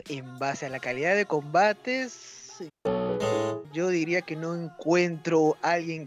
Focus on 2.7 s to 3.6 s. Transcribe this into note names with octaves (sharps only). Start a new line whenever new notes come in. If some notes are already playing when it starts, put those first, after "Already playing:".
B1 A4 C#5
G#4 B4
A2 G#3
E4 G#4